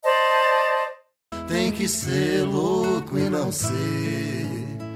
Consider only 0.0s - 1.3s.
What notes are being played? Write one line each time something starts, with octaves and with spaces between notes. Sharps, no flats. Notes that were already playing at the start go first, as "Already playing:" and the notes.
C5 D5 D#5 A5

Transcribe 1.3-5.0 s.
Tem que ser louco e não ser.